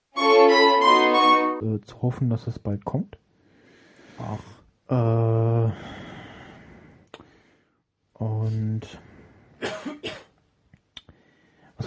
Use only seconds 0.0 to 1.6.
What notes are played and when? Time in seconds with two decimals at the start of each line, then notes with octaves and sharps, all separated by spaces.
0.17 C#4 F4 A4 C#6
0.49 B5
0.81 B3 D#4 F#4 C6
1.14 C#6